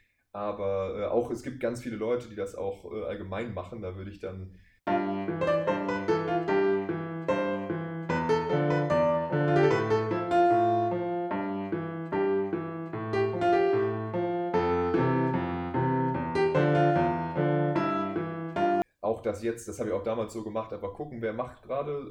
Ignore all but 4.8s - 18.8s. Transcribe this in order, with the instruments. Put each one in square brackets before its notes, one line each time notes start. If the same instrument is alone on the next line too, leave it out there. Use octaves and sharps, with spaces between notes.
[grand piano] G2 F4
E3
C5
D5
G2 C5
B4
E3 A4
F4
G2 G4
E3
G2 C5
E3
E2 B4
A4
F3 A4
D3
B4
E2 D5
D3 F3
F4
G4
A4
A2 B4
A4
F3 E4
F4
A2
F3
G2
E3
G2 G4
E3
A2
G4
F3
F4
G4
A2
F3
F2 A4
C3 E3
F2
C3 E3
E2
G4
D3 F3 C5
F4
E2
D3 F3
G2 E4
E3
G2 F4